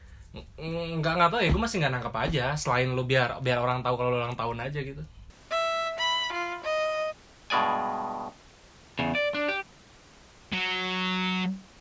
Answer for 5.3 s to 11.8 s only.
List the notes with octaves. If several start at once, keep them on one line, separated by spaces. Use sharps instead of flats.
E5
B5
F4
D#5
G2 B2 G#3 D5 G#5
E2 C#3
D5
D4
G4
F#3